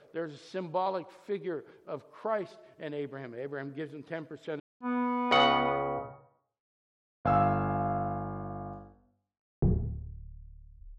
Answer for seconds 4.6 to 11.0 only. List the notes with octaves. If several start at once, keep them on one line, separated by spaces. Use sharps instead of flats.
B3
C#2 C#3 F#5
G1 F5 G#5 E6
D1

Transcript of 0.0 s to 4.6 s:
there's a symbolic figure of Christ and Abraham. Abraham gives him 10%